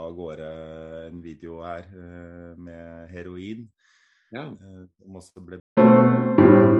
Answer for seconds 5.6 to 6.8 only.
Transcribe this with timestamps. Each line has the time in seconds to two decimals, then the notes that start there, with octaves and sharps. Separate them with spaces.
5.77 B2 A3 C4 C5
6.38 A2 G3 C4